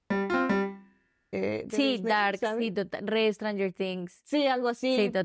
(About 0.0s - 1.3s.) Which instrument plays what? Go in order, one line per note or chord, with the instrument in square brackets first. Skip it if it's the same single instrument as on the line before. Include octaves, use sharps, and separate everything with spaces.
[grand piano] G3
C4 F4
G3